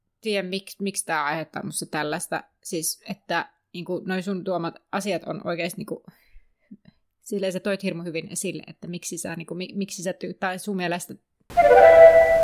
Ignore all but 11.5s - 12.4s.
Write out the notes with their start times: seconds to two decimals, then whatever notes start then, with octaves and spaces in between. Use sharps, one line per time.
11.57 F5
11.63 D5
11.69 B4
11.75 G5
11.82 E5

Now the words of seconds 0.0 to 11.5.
tiedä, miksi, miksi tämä aiheuttaa musta tällaista, siis että niin kuin, noi sun tuomat asiat on oikeasti niin kuin, silleen sä toit hirmu hyvin esille, että miksi sä, niin kuin, miksi sä ty- tai sun mielestä